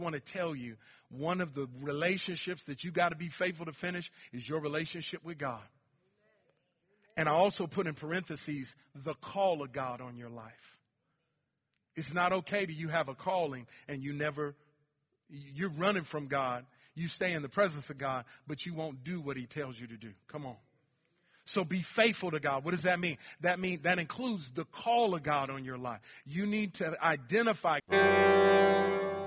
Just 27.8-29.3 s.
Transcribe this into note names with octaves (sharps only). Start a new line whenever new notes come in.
F#2 E3 G3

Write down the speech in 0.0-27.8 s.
want to tell you one of the relationships that you got to be faithful to finish is your relationship with God. And I also put in parentheses the call of God on your life. It's not okay to you have a calling and you never, you're running from God. You stay in the presence of God, but you won't do what He tells you to do. Come on. So be faithful to God. What does that mean? That means that includes the call of God on your life. You need to identify